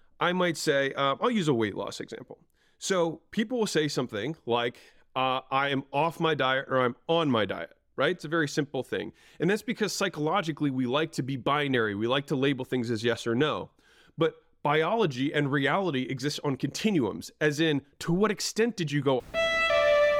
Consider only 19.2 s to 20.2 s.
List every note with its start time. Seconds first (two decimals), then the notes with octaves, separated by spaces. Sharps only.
19.35 E5
19.70 D5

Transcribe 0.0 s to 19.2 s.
I might say, uh, I'll use a weight loss example. So, people will say something like, uh, I am off my diet or I'm on my diet right? It's a very simple thing. And that's because psychologically we like to be binary. We like to label things as yes or no. But biology and reality exist on continuums, as in, to what extent did you go